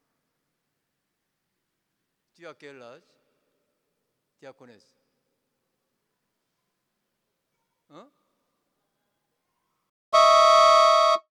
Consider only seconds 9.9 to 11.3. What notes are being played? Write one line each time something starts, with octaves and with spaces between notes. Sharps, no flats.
D#5 E5 C#6